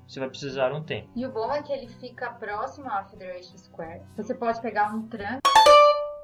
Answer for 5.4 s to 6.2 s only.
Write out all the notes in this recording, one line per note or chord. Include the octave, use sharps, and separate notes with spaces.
C#6
A5
D5